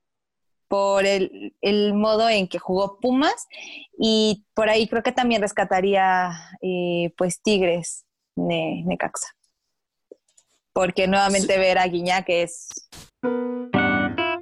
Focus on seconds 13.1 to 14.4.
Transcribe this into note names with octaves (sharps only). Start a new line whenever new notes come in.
B3 A#4 B4
A1 E2 G2 G3 D4 F#5
E4 F4